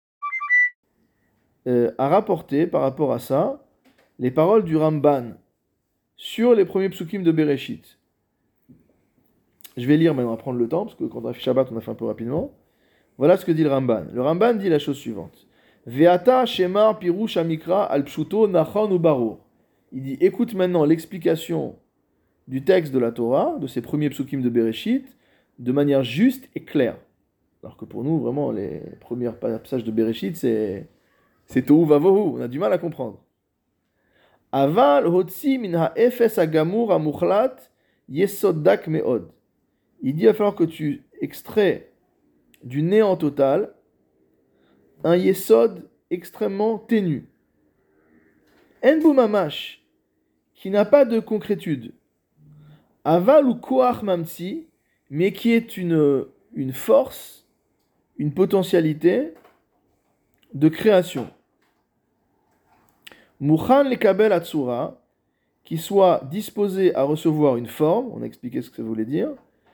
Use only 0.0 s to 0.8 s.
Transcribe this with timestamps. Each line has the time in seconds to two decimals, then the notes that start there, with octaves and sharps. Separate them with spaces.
0.22 D6
0.31 C7
0.40 D6
0.49 B6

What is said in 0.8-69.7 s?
euh, a rapporté par rapport à ça les paroles du Ramban sur les premiers psukim de Bereshit. Je vais lire, mais on prendre le temps, parce que quand on a fait Shabbat, on a fait un peu rapidement. Voilà ce que dit le Ramban. Le Ramban dit la chose suivante. Veata Shemar Pirush Amikra al Nachon ou Barur. Il dit écoute maintenant l'explication du texte de la Torah, de ces premiers psukim de Bereshit, de manière juste et claire. Alors que pour nous, vraiment, les premiers passages de Bereshit, c'est c'est Tohu Vavohu. On a du mal à comprendre. Aval Hotsi min ha'efes agamur amuchlat yesodak meod. Il dit il va falloir que tu extrais du néant total un yesod extrêmement ténu. Enbu mamash, qui n'a pas de concrétude. Aval ou koach mamtsi, mais qui est une, une force, une potentialité de création. Mukhan le kabel atsura, qui soit disposé à recevoir une forme, on a expliqué ce que ça voulait dire,